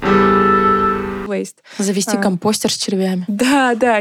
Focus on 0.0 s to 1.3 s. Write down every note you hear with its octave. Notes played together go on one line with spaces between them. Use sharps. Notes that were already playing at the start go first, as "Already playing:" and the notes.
E2 C#3 G3 B3 A4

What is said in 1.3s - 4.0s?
waste. Завести А. компостер с червями. Да, да,